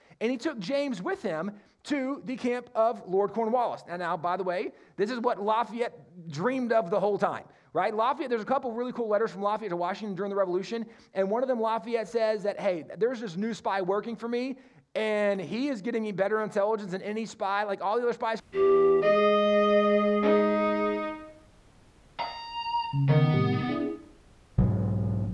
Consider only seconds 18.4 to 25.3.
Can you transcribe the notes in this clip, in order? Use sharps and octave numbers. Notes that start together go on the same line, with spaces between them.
E2 G4
G#3 G#4 D#5
D#4
A#5
C#3
D#3 B3
A2 C3 G3
D4 E4 G#4
B1 G#2 B2 F#3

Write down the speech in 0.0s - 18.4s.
and he took James with him to the camp of Lord Cornwallis. And now, by the way, this is what Lafayette dreamed of the whole time right? Lafayette, there's a couple really cool letters from Lafayette to Washington during the Revolution. And one of them, Lafayette says that, hey, there's this new spy working for me, and he is getting me better intelligence than any spy, like all the other spies